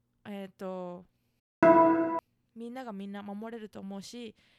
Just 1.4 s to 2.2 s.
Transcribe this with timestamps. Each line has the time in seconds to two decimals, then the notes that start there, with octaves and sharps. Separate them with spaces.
1.63 E4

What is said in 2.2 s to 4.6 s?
みんながみんな守れると思うし